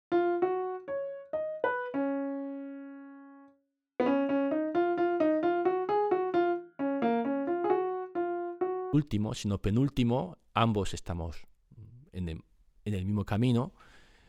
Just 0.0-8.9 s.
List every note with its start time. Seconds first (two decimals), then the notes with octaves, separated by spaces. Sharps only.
0.12 F4
0.42 F#4
0.88 C#5
1.33 D#5
1.64 B4
1.94 C#4
4.00 B3
4.06 C#4
4.29 C#4
4.51 D#4
4.75 F4
4.98 F4
5.20 D#4
5.43 F4
5.65 F#4
5.89 G#4
6.11 F#4
6.34 F4
6.79 C#4
7.02 A#3
7.25 C#4
7.47 F4
7.64 G#4
7.70 F#4
8.15 F4
8.61 F#4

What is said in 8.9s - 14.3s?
último, sino penúltimo, ambos estamos en el mismo camino,